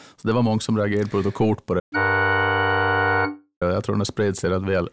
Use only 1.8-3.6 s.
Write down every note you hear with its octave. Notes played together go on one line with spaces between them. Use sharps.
G2 A#4 F#5 F#6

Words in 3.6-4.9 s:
Jag tror den spred sig rätt väl.